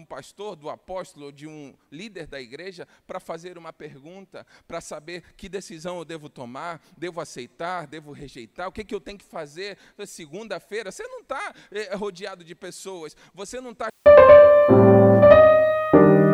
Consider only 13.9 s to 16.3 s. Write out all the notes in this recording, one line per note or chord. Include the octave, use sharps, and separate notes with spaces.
D5
C5
D5
A2 G3 C4
D5
D#5
D#3 G3 D4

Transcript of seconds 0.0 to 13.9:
pastor, do apóstolo ou de um líder da igreja para fazer uma pergunta, para saber que decisão eu devo tomar, devo aceitar, devo rejeitar, o que, que eu tenho que fazer segunda-feira. Você não está é, rodeado de pessoas, você não está.